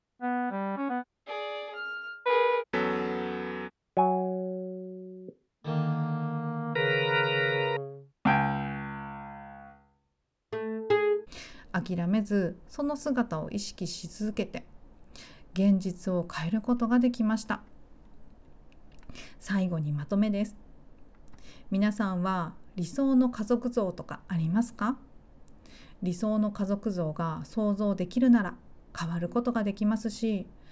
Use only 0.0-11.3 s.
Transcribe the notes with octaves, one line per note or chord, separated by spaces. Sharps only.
B3
G3
C#4
B3
G#4 D5
F6
G#4 A#4 B4
E2 F#3 B3 C#4 A4 B6
F#3 G#5
D3 D#3 A#3
C#3 A#4 B4 A#5
C#2 G5 G#5
A3
G#4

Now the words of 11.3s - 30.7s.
諦めずその姿を意識し続けて現実を変えることができました。最後にまとめです。皆さんは理想の家族像とかありますか？理想の家族像が想像できるなら変わることができますし